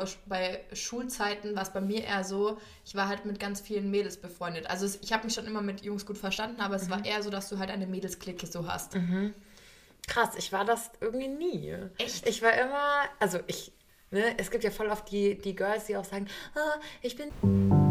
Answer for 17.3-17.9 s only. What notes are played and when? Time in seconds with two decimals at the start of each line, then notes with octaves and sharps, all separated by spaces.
17.43 G2
17.71 D3 F3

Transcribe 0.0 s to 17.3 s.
bei Schulzeiten, war es bei mir eher so, ich war halt mit ganz vielen Mädels befreundet. Also es, ich habe mich schon immer mit Jungs gut verstanden, aber es war eher so, dass du halt eine Mädelsklicke so hast. Krass, ich war das irgendwie nie. Echt? Ich war immer, also ich, ne, es gibt ja voll oft die, die Girls, die auch sagen, ah, ich bin